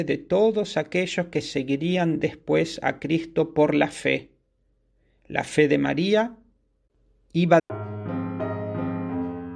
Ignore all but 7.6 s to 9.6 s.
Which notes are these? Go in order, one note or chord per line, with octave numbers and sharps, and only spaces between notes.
G#2
F3 C4
G#2 D#5
F3 C4
F2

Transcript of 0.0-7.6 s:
de todos aquellos que seguirían después a Cristo por la fe. La fe de María iba